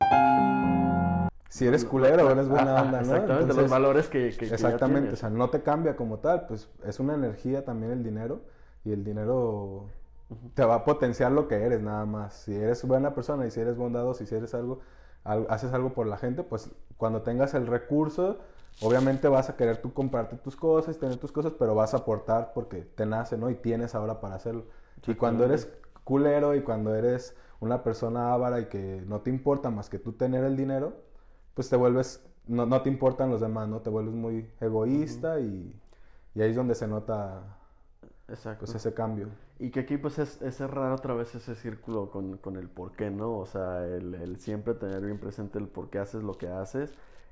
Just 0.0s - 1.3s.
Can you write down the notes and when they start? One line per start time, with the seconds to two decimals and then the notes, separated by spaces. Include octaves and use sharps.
0.01 G5
0.11 C3 F5 G#5
0.37 G3
0.63 F1
0.89 F2